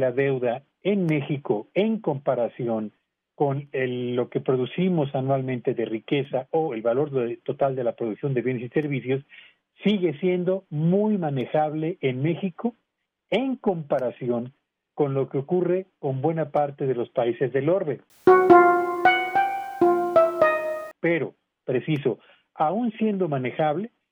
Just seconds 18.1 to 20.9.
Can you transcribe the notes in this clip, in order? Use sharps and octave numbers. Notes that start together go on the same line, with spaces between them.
F#4
F4
F#5
G5
F4
E5
D#5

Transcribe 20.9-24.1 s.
Pero, preciso, aún siendo manejable,